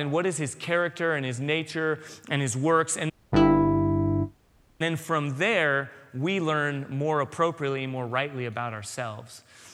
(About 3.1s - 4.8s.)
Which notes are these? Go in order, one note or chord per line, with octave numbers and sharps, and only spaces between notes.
G1 G2 E4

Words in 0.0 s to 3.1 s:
and what is His character and His nature and His works. And